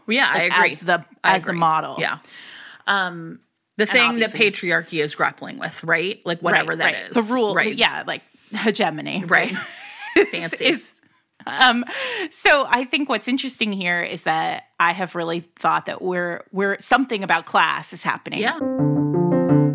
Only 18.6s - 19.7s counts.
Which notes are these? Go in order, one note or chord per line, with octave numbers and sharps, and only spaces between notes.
C4
D3
D3
F3
C4
D3